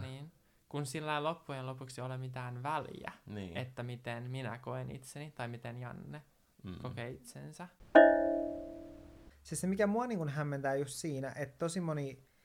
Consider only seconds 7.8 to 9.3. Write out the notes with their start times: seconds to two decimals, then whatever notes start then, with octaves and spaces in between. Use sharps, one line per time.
7.95 D4 E4 C5 C#5 D#5 E5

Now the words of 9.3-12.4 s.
Siis se, mikä mua niin kuin hämmentää just siinä, että tosi moni,